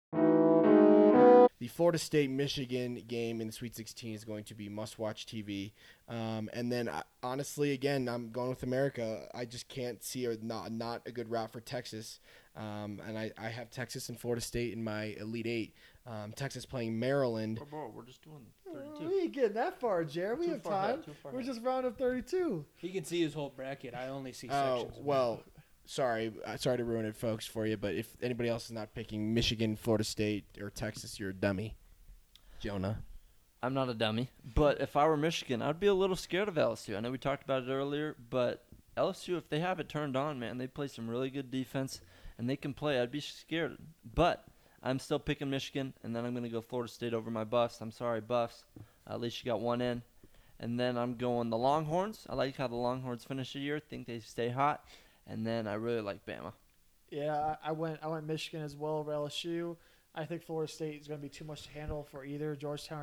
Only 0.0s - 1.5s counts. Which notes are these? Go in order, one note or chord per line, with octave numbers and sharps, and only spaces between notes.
D#3 E3 A3 D#4 F#4
D#3 G#3 A3 D#4 F#4
D#3 A3 B3 C#4 F#4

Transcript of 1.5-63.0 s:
The Florida State Michigan game in the Sweet 16 is going to be must watch TV. Um, and then, uh, honestly, again, I'm going with America. I just can't see a not not a good route for Texas. Um, and I, I have Texas and Florida State in my Elite Eight. Um, Texas playing Maryland. Bro, bro, we're just doing We ain't getting that far, Jared. We Too have far time. ahead, too far We're ahead. just round of 32. He can see his whole bracket. I only see Oh sections. of it. well, sorry, uh, sorry to ruin it, folks, for you. But if anybody else is not picking Michigan, Florida State, or Texas, you're a dummy. Jonah. I'm not a dummy, but if I were Michigan, I'd be a little scared of LSU. I know we talked about it earlier, but LSU, if they have it turned on, man, they play some really good defense and they can play. I'd be scared, but I'm still picking Michigan, and then I'm going to go Florida State over my Buffs. I'm sorry, Buffs. at least you got one in. And then I'm going the Longhorns. I like how the Longhorns finish the year. Think they stay hot. And then I really like Bama. Yeah, I went I went Michigan as well over LSU. I think Florida State is going to be too much to handle for either Georgetown